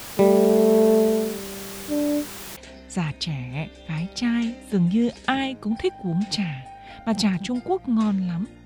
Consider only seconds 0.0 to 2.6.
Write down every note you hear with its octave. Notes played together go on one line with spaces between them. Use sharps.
G3 A3
D4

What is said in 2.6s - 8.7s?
già trẻ, gái trai dường như ai cũng thích uống trà mà trà Trung Quốc ngon lắm,